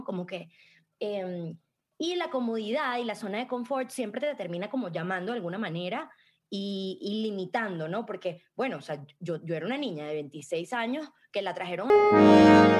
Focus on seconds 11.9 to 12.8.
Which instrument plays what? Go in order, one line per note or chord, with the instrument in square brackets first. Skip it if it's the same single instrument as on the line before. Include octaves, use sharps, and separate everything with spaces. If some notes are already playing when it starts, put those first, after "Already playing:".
Already playing: [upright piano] G#4
[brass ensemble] G#2 F#3 A#3 D#4